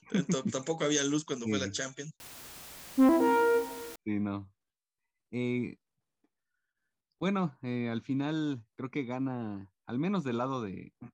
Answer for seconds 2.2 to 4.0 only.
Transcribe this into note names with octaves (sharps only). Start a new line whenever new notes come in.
C4
E4
A#4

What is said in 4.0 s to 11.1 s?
Sí, no. Eh, bueno, eh, al final creo que gana, al menos del lado de,